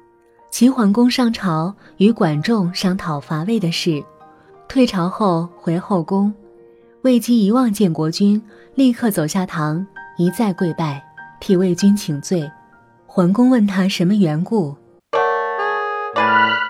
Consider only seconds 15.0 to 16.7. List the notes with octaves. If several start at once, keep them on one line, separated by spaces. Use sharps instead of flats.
A3 A#4 C#5 D5 F#5
G#4
A2 G#4 B4 D5 B5 F6 F#6